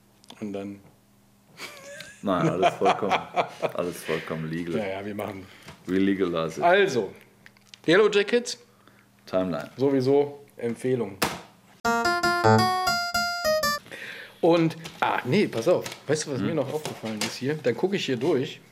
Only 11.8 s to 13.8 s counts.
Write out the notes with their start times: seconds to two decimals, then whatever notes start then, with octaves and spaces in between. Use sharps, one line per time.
11.85 A#3
12.05 F4
12.23 F4
12.44 A2
12.59 F#4
12.87 F5
13.15 F5
13.45 D#5
13.63 D5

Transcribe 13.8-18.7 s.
Und, ah, nee, pass auf. Weißt du, was hm. mir noch aufgefallen ist hier? Dann gucke ich hier durch.